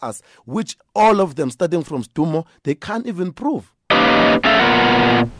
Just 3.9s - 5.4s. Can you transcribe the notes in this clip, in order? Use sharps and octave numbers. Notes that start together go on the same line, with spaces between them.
A#3 C#4 D#4 G4 B4 D#5
A3 C#4 G#4 A4 E5 F5
A#2 B3 F4 A#4 F#5